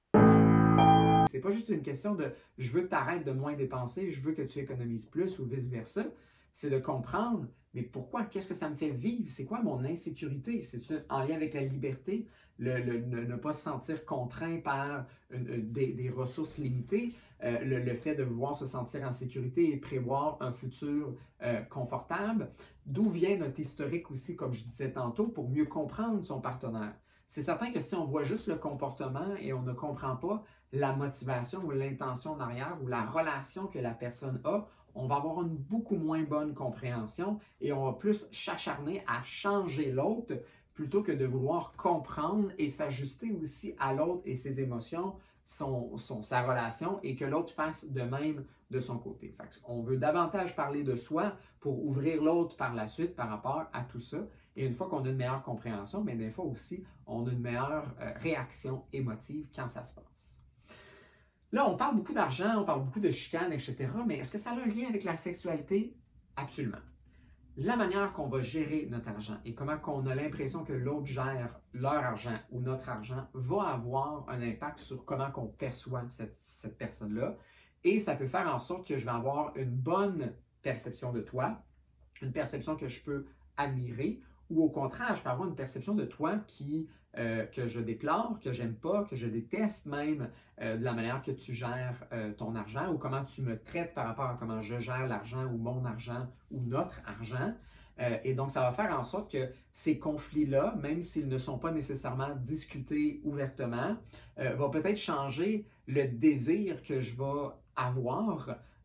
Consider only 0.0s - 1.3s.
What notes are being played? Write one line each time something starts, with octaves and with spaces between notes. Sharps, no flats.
A1 A2 E3
G5